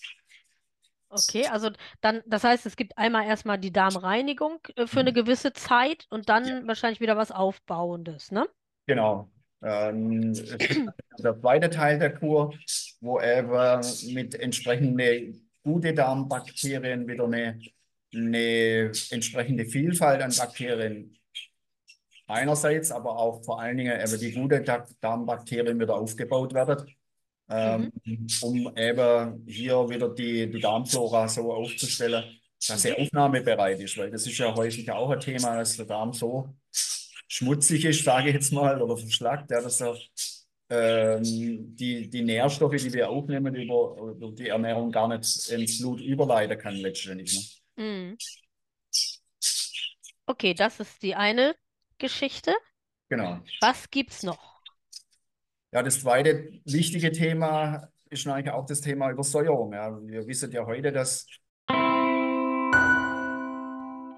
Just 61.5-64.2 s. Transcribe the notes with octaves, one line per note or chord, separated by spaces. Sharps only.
C4 E4
F#6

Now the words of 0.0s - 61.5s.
Okay, also dann, das heißt, es gibt einmal erstmal die Darmreinigung äh, für eine gewisse Zeit und dann wahrscheinlich wieder was Aufbauendes, ne? Genau. Ähm, der zweite Teil der Kur, wo eben mit entsprechende gute Darmbakterien wieder eine, eine entsprechende Vielfalt an Bakterien einerseits, aber auch vor allen Dingen eben die gute Da- Darmbakterien wieder aufgebaut werden, ähm, um eben hier wieder die, die Darmflora so aufzustellen, dass sie aufnahmebereit ist, weil das ist ja häufig auch ein Thema, dass der Darm so schmutzig ist, sage ich jetzt mal, oder verschlackt, ja, dass er ähm, die, die Nährstoffe, die wir aufnehmen, über, über die Ernährung gar nicht ins Blut überleiten kann letztendlich. Ne? Mhm. Okay, das ist die eine Geschichte. Genau. Was gibt's noch? Ja, das zweite wichtige Thema ist eigentlich auch das Thema Übersäuerung. Ja, wir wissen ja heute, dass